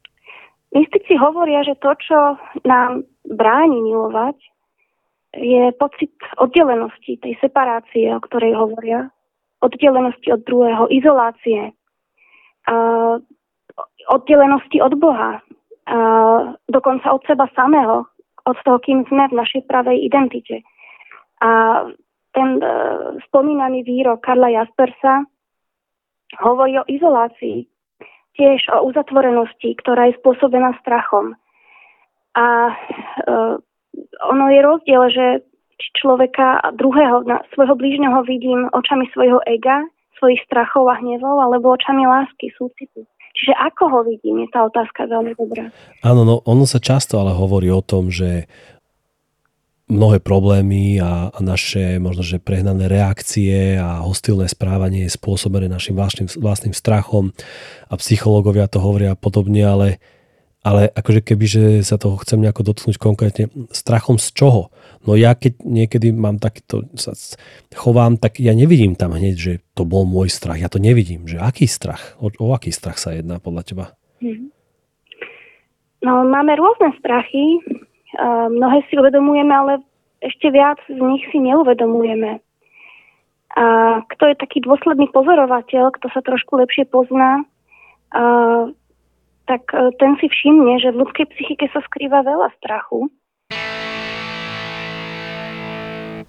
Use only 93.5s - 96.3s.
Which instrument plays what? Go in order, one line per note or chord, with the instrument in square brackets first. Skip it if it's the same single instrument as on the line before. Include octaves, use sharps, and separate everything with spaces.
[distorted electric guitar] E3 A3